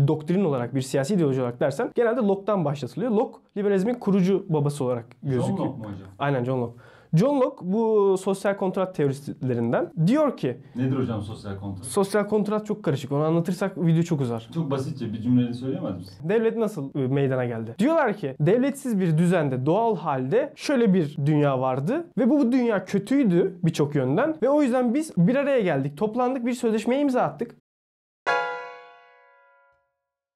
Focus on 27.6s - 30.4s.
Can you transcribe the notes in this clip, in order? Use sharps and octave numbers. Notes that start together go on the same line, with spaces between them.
B4 C#5 F5 G#5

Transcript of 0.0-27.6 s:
Bir doktrin olarak, bir siyasi ideoloji olarak dersen genelde Locke'dan başlatılıyor. Locke liberalizmin kurucu babası olarak gözüküyor. John Locke mu hocam? Aynen John Locke. John Locke bu sosyal kontrat teoristlerinden diyor ki Nedir hocam sosyal kontrat? sosyal kontrat çok karışık. Onu anlatırsak video çok uzar. Çok basitçe bir cümleyle söyleyemez misin? Devlet nasıl e, meydana geldi? Diyorlar ki devletsiz bir düzende doğal halde şöyle bir dünya vardı ve bu, bu dünya kötüydü birçok yönden ve o yüzden biz bir araya geldik, toplandık, bir sözleşmeye imza attık.